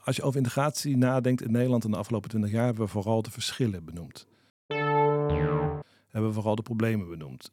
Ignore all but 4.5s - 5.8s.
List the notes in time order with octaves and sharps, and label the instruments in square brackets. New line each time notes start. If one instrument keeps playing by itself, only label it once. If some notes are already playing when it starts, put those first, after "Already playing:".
[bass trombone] D3 [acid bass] A4
[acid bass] D#2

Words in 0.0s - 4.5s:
Als je over integratie nadenkt in Nederland in de afgelopen twintig jaar, hebben we vooral de verschillen benoemd.